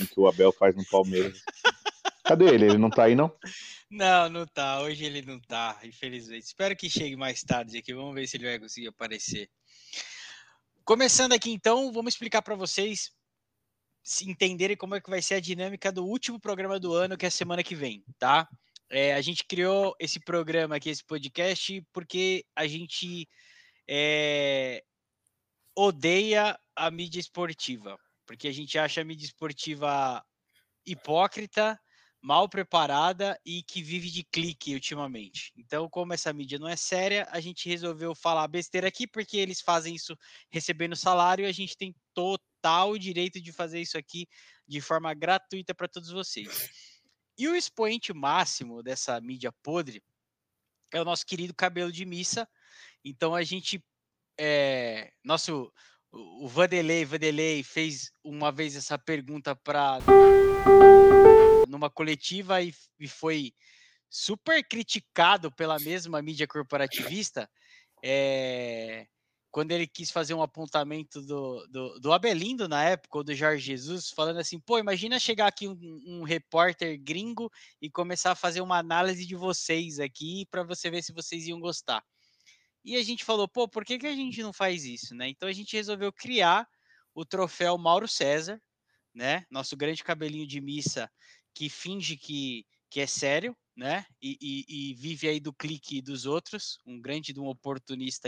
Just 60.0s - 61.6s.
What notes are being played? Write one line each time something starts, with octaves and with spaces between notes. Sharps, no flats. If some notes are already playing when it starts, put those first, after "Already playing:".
G4
G4
G4
G4
A4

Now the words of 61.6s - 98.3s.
numa coletiva e, e, foi super criticado pela mesma mídia corporativista é, quando ele quis fazer um apontamento do, do, do, Abelindo na época, ou do Jorge Jesus, falando assim: pô, imagina chegar aqui um, um repórter gringo e começar a fazer uma análise de vocês aqui para você ver se vocês iam gostar. E a gente falou: pô, por que, que a gente não faz isso, né? Então a gente resolveu criar o troféu Mauro César, né? Nosso grande cabelinho de missa que finge que, que é sério, né? E, e, e vive aí do clique dos outros, um grande de um oportunista